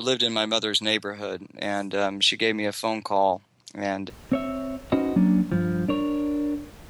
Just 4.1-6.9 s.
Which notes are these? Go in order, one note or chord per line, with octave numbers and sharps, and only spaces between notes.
C4 C#5 E5
C#4 D#4 F#4 B4 C5 D#5
F#3 A#3 C#4 D4
G2 F3
D4 A#4 C#5